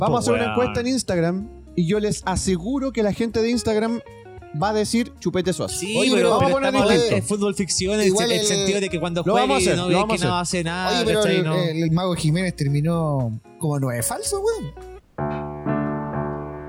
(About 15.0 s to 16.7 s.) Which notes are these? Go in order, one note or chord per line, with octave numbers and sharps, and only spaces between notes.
D2
D3 A3 D4
D2